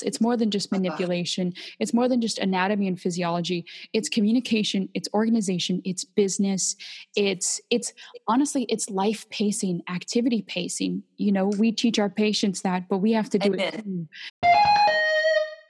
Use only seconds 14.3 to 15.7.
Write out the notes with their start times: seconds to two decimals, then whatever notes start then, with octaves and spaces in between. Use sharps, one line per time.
14.43 F5
14.54 G#5
14.65 G#5
14.76 G#5
14.87 D#5